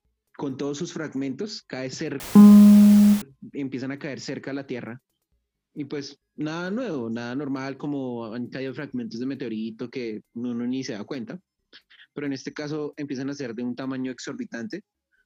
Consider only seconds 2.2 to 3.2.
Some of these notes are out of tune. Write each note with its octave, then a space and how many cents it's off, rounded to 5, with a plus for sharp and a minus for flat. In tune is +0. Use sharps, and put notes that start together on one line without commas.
G#3 -10